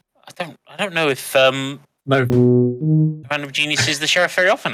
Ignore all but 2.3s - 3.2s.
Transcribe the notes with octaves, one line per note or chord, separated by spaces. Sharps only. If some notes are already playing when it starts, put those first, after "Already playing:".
Already playing: B2
D#3